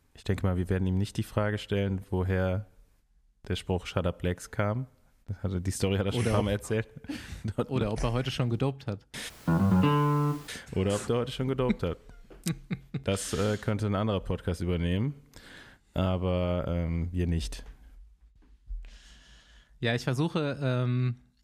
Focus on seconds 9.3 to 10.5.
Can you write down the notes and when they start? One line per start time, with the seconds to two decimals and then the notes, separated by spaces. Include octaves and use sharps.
9.48 E2
9.60 G2
9.71 F#2
9.83 D3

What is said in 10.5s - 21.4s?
Oder ob der heute schon gedopt hat. Das äh, könnte ein anderer Podcast übernehmen, aber ähm, wir nicht. Ja, ich versuche ähm,